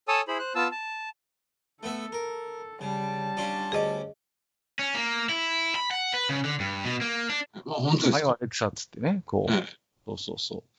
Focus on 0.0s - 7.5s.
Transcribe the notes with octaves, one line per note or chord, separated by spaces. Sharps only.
A4 C#5 G#5 A5 D#6 E6
E4 G#4 C5 B5
C5 F#6
B3 F4 A5 E6
A5
A3 B3 A4 E5
A#4
C#3 G3 A5
C#4 D4 F4
D2 C#4 G#4 D#5 D6
C#4
A#3
E4
B5
F#5
B4
C#3
D3
G2
B2
A#3
D4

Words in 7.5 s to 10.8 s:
まあ、本当ですアか、レクサっつってね、こう。えそうそうそ